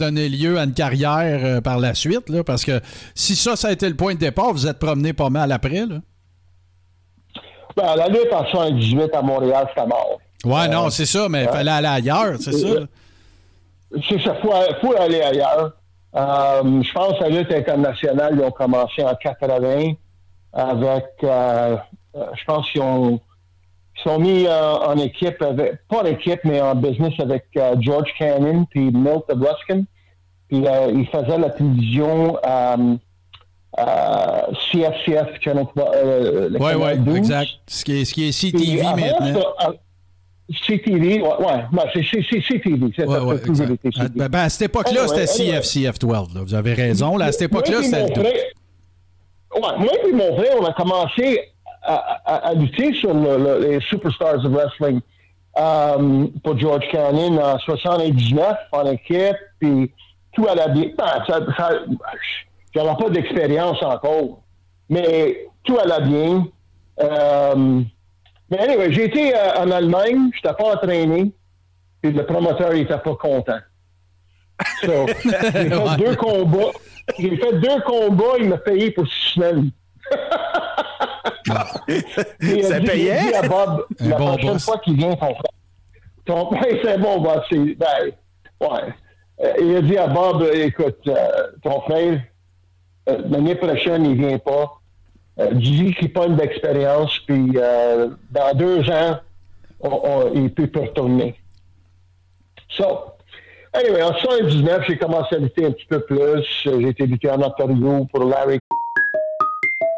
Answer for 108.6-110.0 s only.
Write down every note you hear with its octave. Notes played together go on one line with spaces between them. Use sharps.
A#5
G#6
D#5
D#6
C7
E5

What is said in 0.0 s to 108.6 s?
donné lieu à une carrière euh, par la suite, là, parce que si ça, ça a été le point de départ, vous êtes promené pas mal après, là. Ben, la lutte en 78 à Montréal, c'était mort. Ouais, Euh, non, c'est ça, mais il fallait aller ailleurs, c'est ça. là. C'est ça, faut, faut aller ailleurs. Euh, je pense que la lutte internationale, ils ont commencé en 80 avec, euh, euh, je pense qu'ils ont, ils sont mis euh, en équipe avec, pas en équipe, mais en business avec euh, George Cannon puis Milt Ruskin. Puis euh, ils faisaient la télévision euh, CFCF, Channel 3, euh, le Ouais, canal ouais, 12. exact. Ce qui est, ce qui est CTV avant maintenant. ça, euh, CTV, ouais, ouais, ouais, c'est CTV. C'est Ouais, ouais, exact. été Ah, CTV. Ben, ben, à cette époque-là, c'était anyway. CFCF12. Là. Vous avez raison. Là, à cette époque-là, c'était le tout. frère- Ouais, moi et mon frère, on a commencé à, à- à lutter sur le- le- les Superstars of Wrestling euh, pour George Cannon en 79 en équipe, puis tout allait bien. Ben, ça, ça, j'avais pas d'expérience encore, mais tout allait bien. Euh, mais anyway, j'ai été euh, en Allemagne, je n'étais pas entraîné, puis le promoteur n'était pas content. So, j'ai fait deux combats. J'ai fait deux combats, il m'a payé pour six semaines. Il a Ça dit- payait? Il a dit à Bob, Un la bon prochaine boss. fois qu'il vient, ton frère. Ton père, c'est bon, boss. c'est- Ben, ouais. Euh, il a dit à Bob, écoute, euh, ton frère, l'année prochaine, il vient pas. Dis qu'il n'a pas d'expérience, puis euh, dans deux ans, on- on- il peut pas retourner. So, anyway, en 79, j'ai commencé à lutter un petit peu plus. J'ai été lutté en Ontario pour Larry